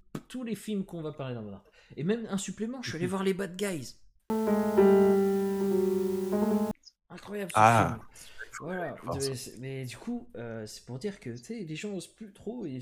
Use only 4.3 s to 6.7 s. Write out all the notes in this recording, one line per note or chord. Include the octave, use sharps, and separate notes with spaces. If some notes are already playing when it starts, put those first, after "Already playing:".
Already playing: A3
G#3
G3
G3
F#3
G#3
A3
G#3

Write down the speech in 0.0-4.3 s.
tous les films qu'on va parler dans Bonart. Et même un supplément, je suis allé voir les Bad Guys.